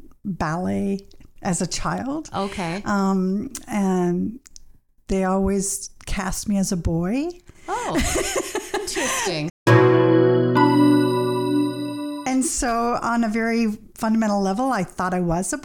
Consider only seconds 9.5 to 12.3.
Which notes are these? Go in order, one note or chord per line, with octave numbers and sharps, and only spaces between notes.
B2 F3 F#3 E4 F#4
D4 B5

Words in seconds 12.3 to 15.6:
And so, on a very fundamental level, I thought I was a